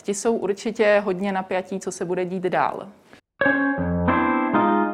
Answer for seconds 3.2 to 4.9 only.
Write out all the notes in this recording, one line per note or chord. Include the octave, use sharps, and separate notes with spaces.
C#4 C5 C#5
F2
B3 C4 D4 E4 C5
G#3 D#4 F4 D#5